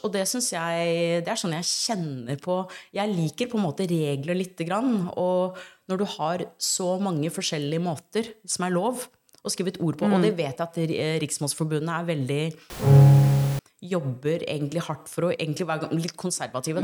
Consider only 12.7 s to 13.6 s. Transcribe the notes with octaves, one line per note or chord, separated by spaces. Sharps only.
G#2 C#3